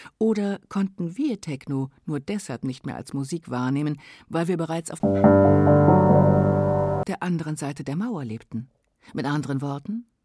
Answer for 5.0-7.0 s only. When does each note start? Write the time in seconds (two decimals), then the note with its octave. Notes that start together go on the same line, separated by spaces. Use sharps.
5.03 G2
5.24 G2
5.45 D3
5.67 D3
5.88 F#3
6.09 G1